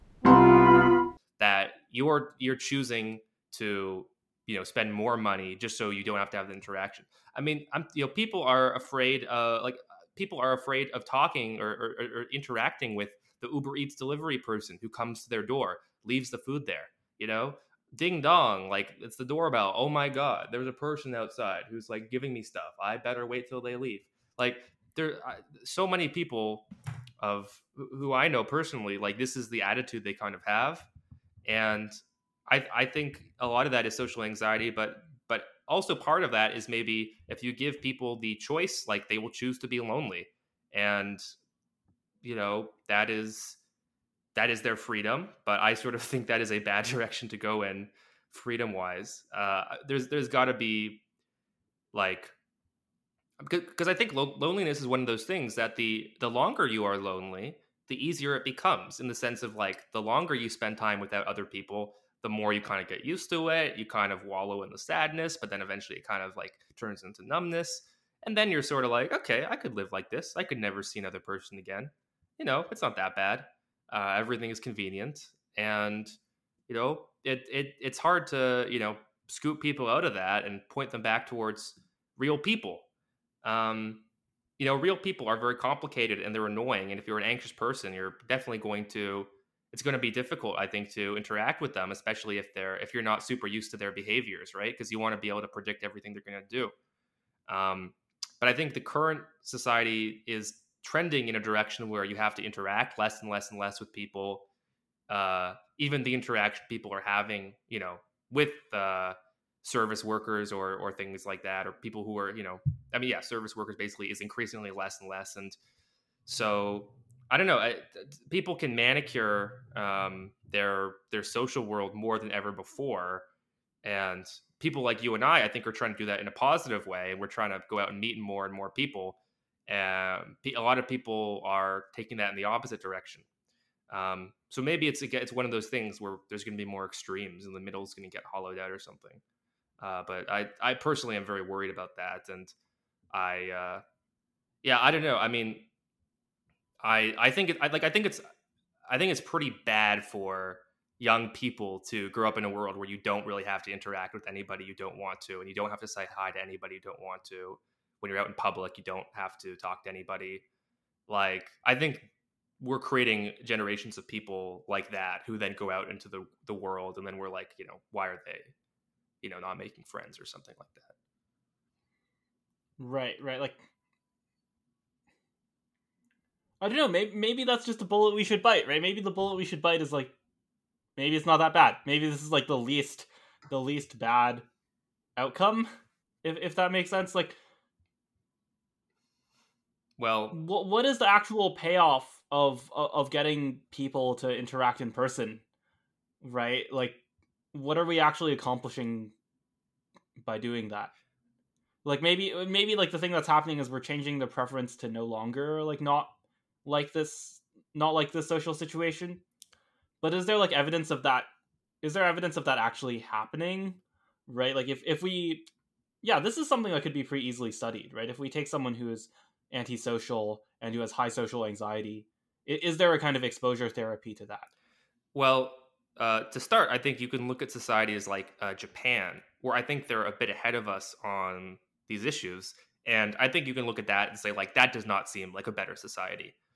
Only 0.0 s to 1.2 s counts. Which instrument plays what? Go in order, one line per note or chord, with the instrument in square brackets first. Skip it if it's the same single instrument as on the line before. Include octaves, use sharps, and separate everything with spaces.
[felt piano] C2 C6 [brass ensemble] B3 [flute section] F4 B5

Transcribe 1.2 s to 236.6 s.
that you're you're choosing to you know spend more money just so you don't have to have the interaction. I mean, I'm you know people are afraid uh like people are afraid of talking or, or, or interacting with the Uber Eats delivery person who comes to their door, leaves the food there. You know, ding dong like it's the doorbell oh my god there's a person outside who's like giving me stuff i better wait till they leave like there so many people of who i know personally like this is the attitude they kind of have and i i think a lot of that is social anxiety but but also part of that is maybe if you give people the choice like they will choose to be lonely and you know that is that is their freedom, but I sort of think that is a bad direction to go in freedom wise. Uh, there's there's got to be like because I think lo- loneliness is one of those things that the the longer you are lonely, the easier it becomes in the sense of like the longer you spend time without other people, the more you kind of get used to it. You kind of wallow in the sadness, but then eventually it kind of like turns into numbness. And then you're sort of like, okay, I could live like this. I could never see another person again. You know, it's not that bad. Uh, everything is convenient, and you know it, it it's hard to you know scoop people out of that and point them back towards real people. Um, you know, real people are very complicated and they're annoying. And if you're an anxious person, you're definitely going to it's going to be difficult, I think, to interact with them, especially if they're if you're not super used to their behaviors, right? Because you want to be able to predict everything they're going to do. Um, but I think the current society is trending in a direction where you have to interact less and less and less with people. Uh, even the interaction people are having, you know, with uh, service workers or or things like that, or people who are, you know, I mean, yeah, service workers basically is increasingly less and less, and so I don't know. I, people can manicure um, their their social world more than ever before, and people like you and I, I think, are trying to do that in a positive way. And we're trying to go out and meet more and more people. Um, a lot of people are taking that in the opposite direction. Um, so maybe it's it's one of those things where there's going to be more extremes, and the middle is going to get hollowed out or something. Uh, but I I personally am very worried about that, and I uh, yeah I don't know. I mean, I I think it, I like I think it's I think it's pretty bad for young people to grow up in a world where you don't really have to interact with anybody you don't want to, and you don't have to say hi to anybody you don't want to when you're out in public, you don't have to talk to anybody. Like, I think we're creating generations of people like that who then go out into the, the world and then we're like, you know, why are they, you know, not making friends or something like that? Right, right. Like, I don't know. Maybe maybe that's just a bullet we should bite, right? Maybe the bullet we should bite is like maybe it's not that bad. Maybe this is like the least the least bad outcome, if if that makes sense. Like, well, what what is the actual payoff of of getting people to interact in person, right? Like, what are we actually accomplishing by doing that? Like maybe maybe like the thing that's happening is we're changing the preference to no longer like not like this not like this social situation. But is there like evidence of that is there evidence of that actually happening? Right? Like if if we yeah, this is something that could be pretty easily studied, right? If we take someone who is antisocial and who has high social anxiety, is there a kind of exposure therapy to that? Well, uh, to start, I think you can look at societies like uh, Japan, where I think they're a bit ahead of us on these issues. And I think you can look at that and say, like, that does not seem like a better society